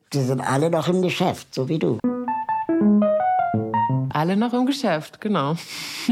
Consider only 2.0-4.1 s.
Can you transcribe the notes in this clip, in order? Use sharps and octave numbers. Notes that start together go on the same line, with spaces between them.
B3
A5
A5
E4
G#3
D#5
F#5
F5
A2
A#5
C3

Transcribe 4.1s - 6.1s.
Alle noch im Geschäft, genau.